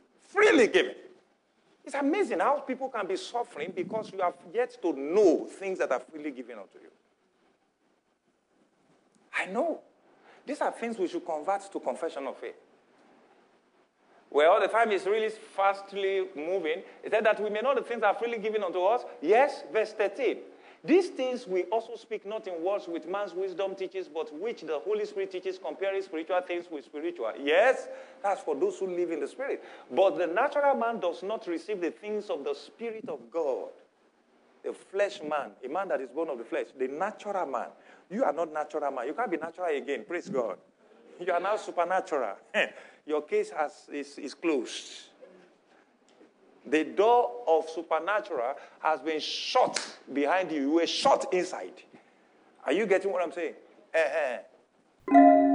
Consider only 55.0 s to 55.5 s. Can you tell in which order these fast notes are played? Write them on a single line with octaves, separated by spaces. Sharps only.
F#4 C#4 F5 D#5